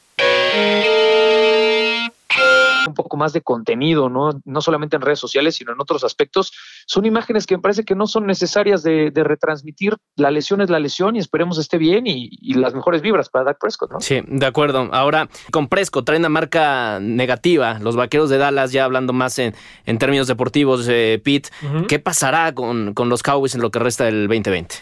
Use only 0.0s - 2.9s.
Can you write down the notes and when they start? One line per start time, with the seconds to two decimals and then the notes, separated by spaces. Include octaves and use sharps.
0.20 B2 B4 C#5 D#5 G5
0.52 G#3 A#4
0.83 A#3 A4 D#5
2.38 C4 C5 F6